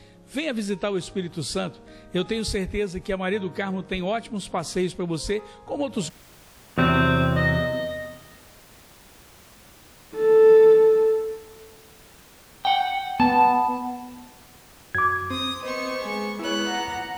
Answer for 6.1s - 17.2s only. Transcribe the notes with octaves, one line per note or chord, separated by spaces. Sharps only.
E2 C3 F#3 C4
D#5
A4
F#5 G5
B3 A5
F#2 D6 G#6
C4 D#6
B3 C4 C5 D#5 C#6
G#3 G#5
G#3 B3 E4 C#5 F#6
F#5 A#5